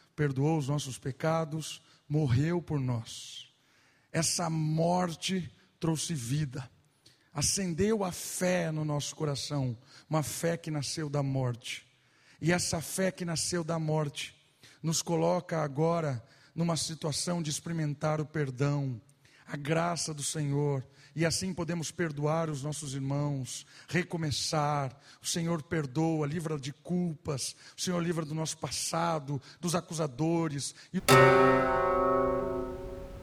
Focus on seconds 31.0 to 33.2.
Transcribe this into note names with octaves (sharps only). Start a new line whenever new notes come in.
C3 E3 F#3